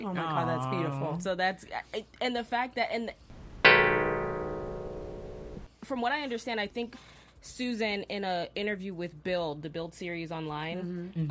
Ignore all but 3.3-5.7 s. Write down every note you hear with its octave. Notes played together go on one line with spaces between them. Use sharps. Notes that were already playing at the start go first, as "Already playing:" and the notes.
B1 D#3 G#3 G4 A4 B4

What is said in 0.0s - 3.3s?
Oh my god, that's beautiful. So that's and the fact that and